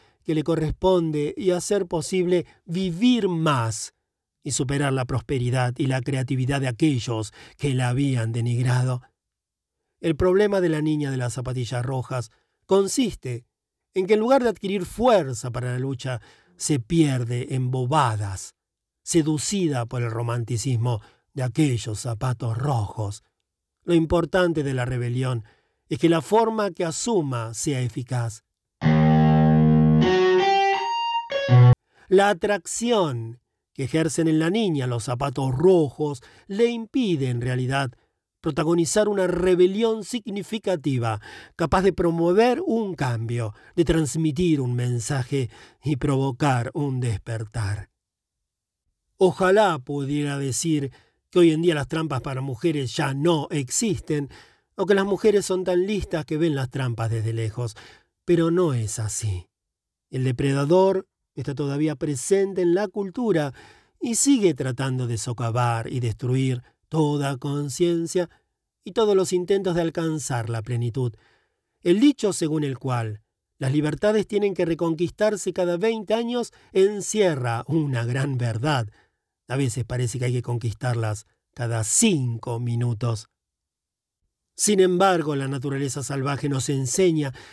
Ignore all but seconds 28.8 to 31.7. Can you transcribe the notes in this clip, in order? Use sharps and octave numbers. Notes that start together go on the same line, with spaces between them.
D#2
F#3 F#4
G4
A#5
C#5
B2